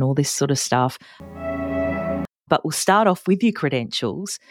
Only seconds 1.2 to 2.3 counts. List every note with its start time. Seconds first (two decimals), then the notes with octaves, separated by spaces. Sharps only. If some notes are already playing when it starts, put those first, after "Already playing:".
Already playing: E2 C#3 G3 C#4
1.38 E5
1.68 E5